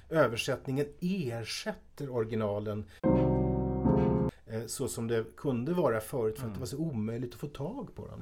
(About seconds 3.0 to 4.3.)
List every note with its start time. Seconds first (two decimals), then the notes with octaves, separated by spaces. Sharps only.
3.04 C2 C3 D#3 F#3 C5
3.84 D2 C3 F3 G#3